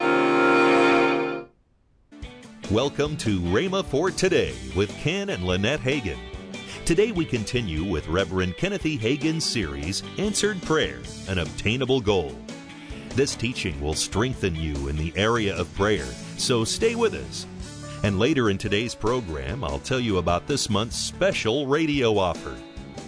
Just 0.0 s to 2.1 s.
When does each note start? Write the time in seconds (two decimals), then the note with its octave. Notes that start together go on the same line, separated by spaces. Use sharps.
0.01 C3 D#3 A#3 C4 C#4 F4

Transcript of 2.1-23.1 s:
Welcome to Rhema for Today with Ken and Lynette Hagin. Today we continue with Reverend Kenneth E. Hagin's series, Answered Prayer, an Obtainable Goal. This teaching will strengthen you in the area of prayer, so stay with us. And later in today's program, I'll tell you about this month's special radio offer.